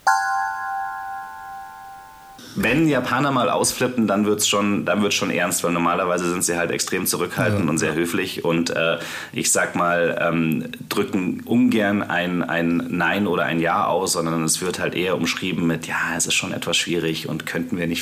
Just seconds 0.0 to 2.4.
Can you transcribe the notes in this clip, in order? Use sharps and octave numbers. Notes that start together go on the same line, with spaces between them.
G5 A5 C6 F6 F#6 G#6